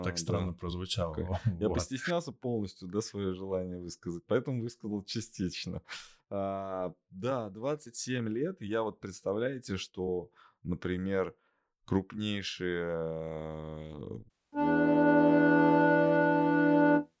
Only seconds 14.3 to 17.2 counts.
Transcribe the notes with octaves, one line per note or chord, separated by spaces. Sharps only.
E2 D4